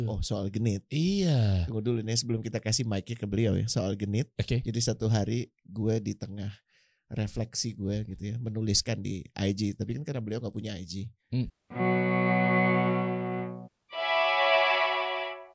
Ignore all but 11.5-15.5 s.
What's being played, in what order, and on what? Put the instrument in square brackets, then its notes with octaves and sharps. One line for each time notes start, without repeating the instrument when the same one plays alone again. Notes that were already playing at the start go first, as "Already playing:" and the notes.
[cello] B2 F#3
[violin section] F#4 C#5 E5 G#5 B5 D6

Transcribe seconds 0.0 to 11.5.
Oh, oh, soal genit. Iya. Tunggu dulu nih sebelum kita kasih mic ke beliau ya soal genit. Oke. Jadi satu hari gue di tengah refleksi gue gitu ya menuliskan di IG tapi kan karena beliau nggak punya IG Hmm,